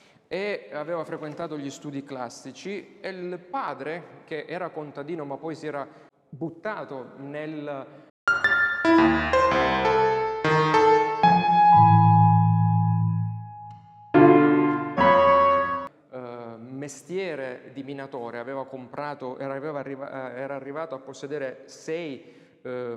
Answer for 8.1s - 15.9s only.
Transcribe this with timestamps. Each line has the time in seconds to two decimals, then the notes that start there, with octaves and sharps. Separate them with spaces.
8.28 F6
8.44 A6
8.85 E4
8.98 D#2
9.33 C5
9.51 C2
9.85 A4
10.44 D#3
10.74 A4
11.23 F3 G#5
11.72 A2 E3 B5
14.14 B2 D3 F4
14.98 F2 C#5 B5